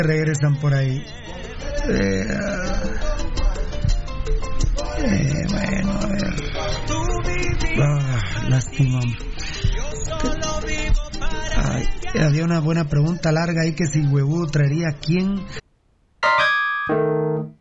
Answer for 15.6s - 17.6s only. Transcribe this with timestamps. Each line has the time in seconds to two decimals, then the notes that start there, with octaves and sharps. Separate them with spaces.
16.23 D5 D#5 A#5 C6 F6 B6
16.38 D6 D#6 G6 G#6
16.89 D#3 A3